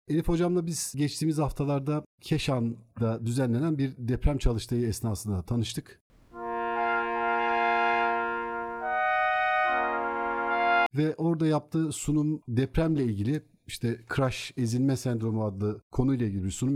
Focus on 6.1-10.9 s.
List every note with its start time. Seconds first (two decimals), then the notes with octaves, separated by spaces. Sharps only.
6.31 A#3 F4
6.73 F5 G#5
7.14 F5 G#5
8.81 D#5 F#5
9.65 A#3 C#4 F4
10.49 F5 G#5